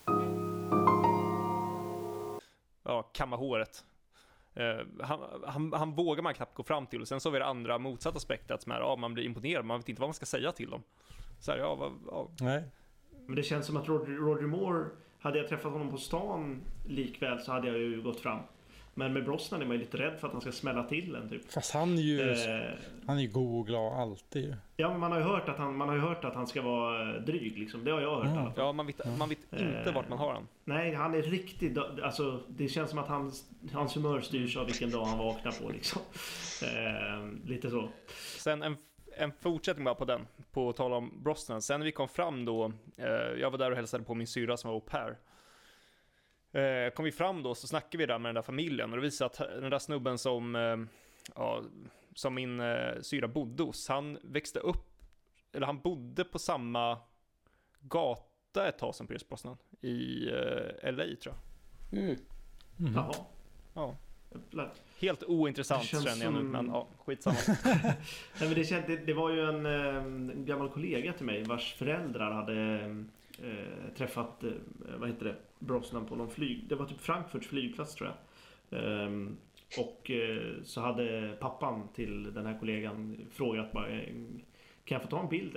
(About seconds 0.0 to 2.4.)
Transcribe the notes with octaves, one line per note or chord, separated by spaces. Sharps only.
G#2 F3 G#3 D#4 D#6
G#2 F3 G#3 D#4 D6
C6
A#5